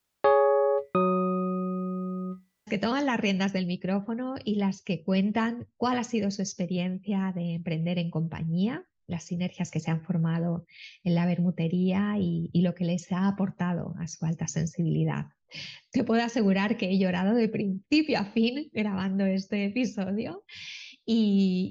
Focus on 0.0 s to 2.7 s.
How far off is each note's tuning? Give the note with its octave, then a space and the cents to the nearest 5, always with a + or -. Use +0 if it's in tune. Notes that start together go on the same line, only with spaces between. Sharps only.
G#4 +0 C#5 +15
F#3 +0 D#6 +0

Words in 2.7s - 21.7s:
que toman las riendas del micrófono y las que cuentan cuál ha sido su experiencia de emprender en compañía, las sinergias que se han formado en la bermutería y, lo que les ha aportado a su alta sensibilidad. Te puedo asegurar que he llorado de principio a fin grabando este episodio y,